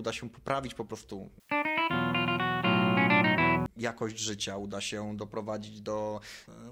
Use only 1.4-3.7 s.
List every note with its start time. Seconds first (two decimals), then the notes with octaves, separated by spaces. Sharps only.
1.51 D4
1.65 D#4
1.78 E4
1.90 E2 B2 F#3 F4
2.15 F4
2.28 F4
2.40 F#4
2.64 B1 A2 F#3 F4
2.97 C#4
3.10 D4
3.24 D#4
3.37 E2 B2 F#3 E4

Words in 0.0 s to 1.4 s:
uda się poprawić po prostu